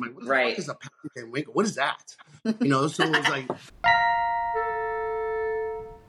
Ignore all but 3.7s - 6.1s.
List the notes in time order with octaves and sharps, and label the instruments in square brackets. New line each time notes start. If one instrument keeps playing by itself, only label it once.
[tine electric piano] F5 A#5 B6
[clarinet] A4